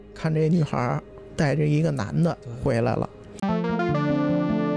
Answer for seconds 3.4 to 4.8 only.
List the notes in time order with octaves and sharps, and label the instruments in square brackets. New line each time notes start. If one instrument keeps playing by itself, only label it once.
[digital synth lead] G3
[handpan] F3 [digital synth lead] A3
[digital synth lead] A#3
[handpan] A3
[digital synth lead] F4
[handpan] D3
[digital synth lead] D4
[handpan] C4
F3
A3